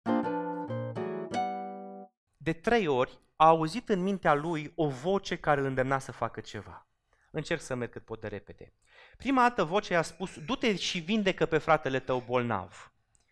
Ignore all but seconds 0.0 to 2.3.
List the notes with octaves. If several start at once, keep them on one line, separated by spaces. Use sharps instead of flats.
A#3 C4 D4 F4 G#4 C5
F3 D4 B4
A#2 C5
E3 F#3 G3 A3 F#4 G#4
G3 B3 A4 F#5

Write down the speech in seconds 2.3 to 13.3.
De trei ori a auzit în mintea lui o voce care îl îndemna să facă ceva. Încerc să merg cât pot de repede. Prima dată vocea i-a spus, du-te și vindecă pe fratele tău bolnav.